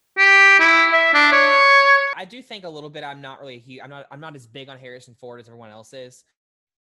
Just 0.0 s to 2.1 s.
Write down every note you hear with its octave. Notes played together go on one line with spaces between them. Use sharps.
G4
E4
E5
D4
C#5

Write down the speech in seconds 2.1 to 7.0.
I do think a little bit. I'm not really a huge. I'm not. I'm not as big on Harrison Ford as everyone else is.